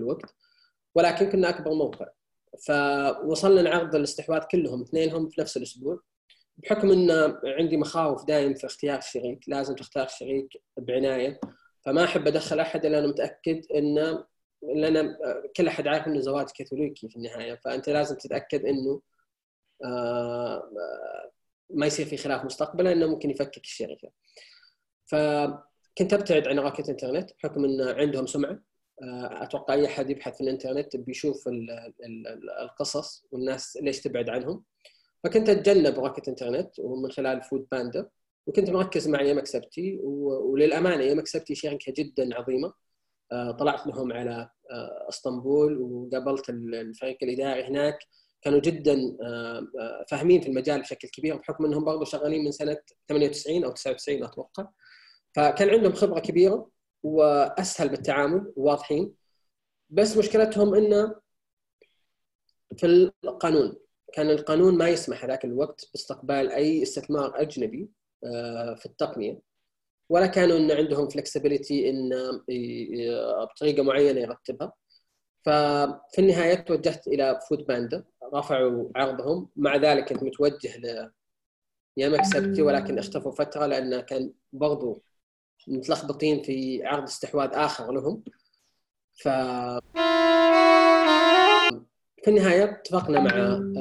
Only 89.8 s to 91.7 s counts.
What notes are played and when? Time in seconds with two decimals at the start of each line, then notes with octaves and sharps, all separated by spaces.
89.96 E4 F4
90.51 F#4
91.06 D#4 F4
91.20 E4
91.33 F#4
91.47 G#4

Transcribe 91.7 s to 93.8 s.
في النهاية اتفقنا مع